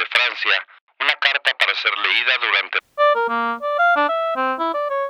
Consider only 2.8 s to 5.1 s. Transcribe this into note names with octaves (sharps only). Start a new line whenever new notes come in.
D5
A#4
A#3
D5
F5
D4
E5
C4
E4
D5
C#5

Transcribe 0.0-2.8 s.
de Francia ser leída durante